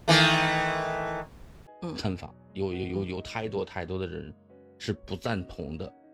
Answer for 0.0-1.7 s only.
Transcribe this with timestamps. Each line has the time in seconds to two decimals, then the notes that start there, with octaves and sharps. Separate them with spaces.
0.08 D#3 E3 A3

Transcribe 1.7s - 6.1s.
看法，有有有有太多太多的人是不赞同的。